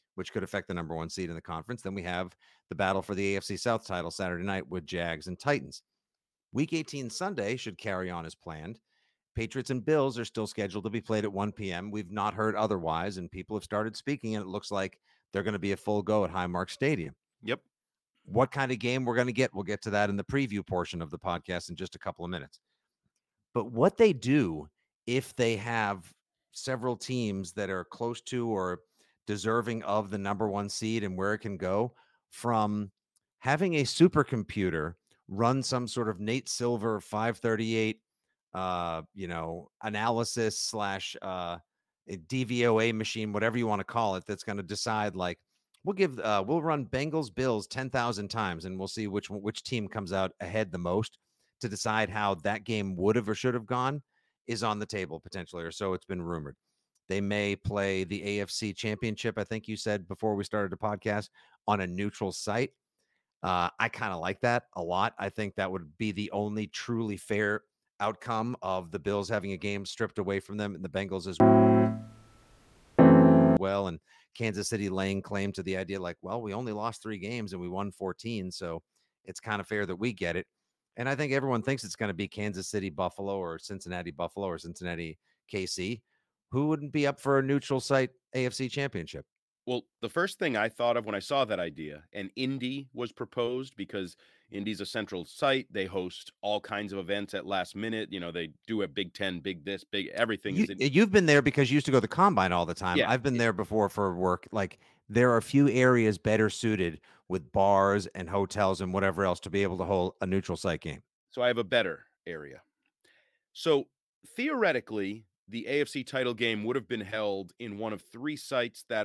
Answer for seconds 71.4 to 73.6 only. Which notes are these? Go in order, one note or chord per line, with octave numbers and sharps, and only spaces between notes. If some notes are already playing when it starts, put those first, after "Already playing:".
Already playing: A2 F#3 C4 E4
F#2 E3 A3 C4